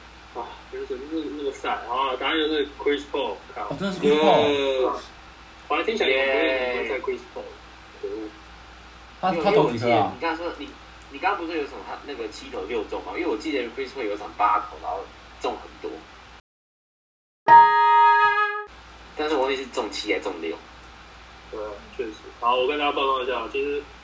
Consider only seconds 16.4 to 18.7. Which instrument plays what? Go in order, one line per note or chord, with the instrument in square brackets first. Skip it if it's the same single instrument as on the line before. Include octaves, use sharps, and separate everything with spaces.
[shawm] G#4 [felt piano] A#5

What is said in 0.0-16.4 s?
哇，不是那那么帅啊！答案就是 Chris Paul。哦，真的是 Chris Paul。我还听起来有人在 Chris Paul。他他投几颗啊？你刚刚说你你刚刚不是有什么他那个七投六中吗？因为我记得 Chris Paul 有场八投，然后 中很多，